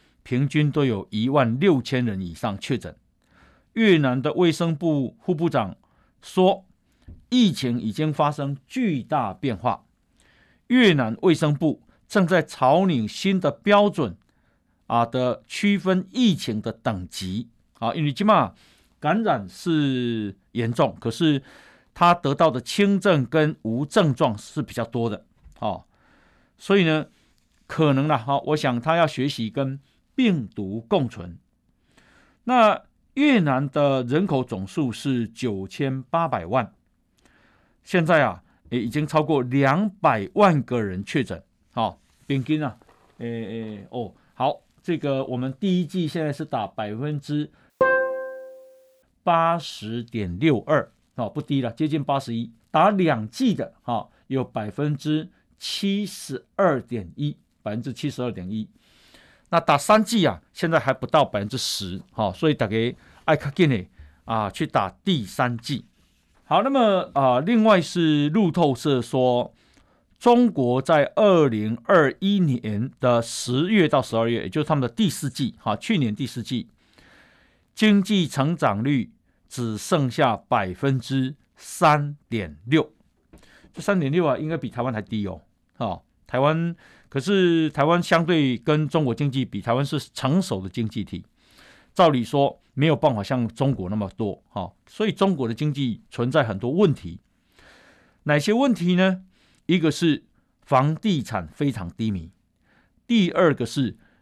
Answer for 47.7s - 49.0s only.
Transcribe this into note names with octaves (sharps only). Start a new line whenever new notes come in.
C5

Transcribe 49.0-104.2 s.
八十点六二，哦，不低了，接近八十一。打两季的哈，有百分之七十二点一。百分之七十二点一，那打三季啊，现在还不到百分之十，哈，所以大家爱卡紧的啊，去打第三季。好，那么啊，另外是路透社说，中国在二零二一年的十月到十二月，也就是他们的第四季，哈，去年第四季经济成长率只剩下百分之三点六。这三点六啊，应该比台湾还低哦。哦，台湾可是台湾相对跟中国经济比，台湾是成熟的经济体。照理说没有办法像中国那么多，哈，所以中国的经济存在很多问题。哪些问题呢？一个是房地产非常低迷，第二个是